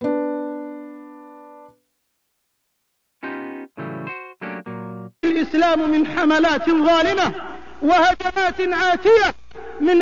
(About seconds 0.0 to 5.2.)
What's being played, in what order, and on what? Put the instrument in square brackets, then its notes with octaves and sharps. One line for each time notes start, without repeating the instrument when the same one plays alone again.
[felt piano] B3 D4
[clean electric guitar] B3 C#4 D#4 F4 G4
A2 C#3 E3 F#3 G3 A3
F#4 C5
F#3 A3 A#3 C#4 D4 G4
A#2 F#3 A#3